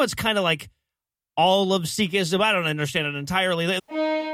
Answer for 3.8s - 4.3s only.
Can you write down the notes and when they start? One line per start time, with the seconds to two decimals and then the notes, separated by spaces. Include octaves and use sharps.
3.91 D#4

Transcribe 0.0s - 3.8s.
it's kind of like all of Sikhism. I don't understand it entirely.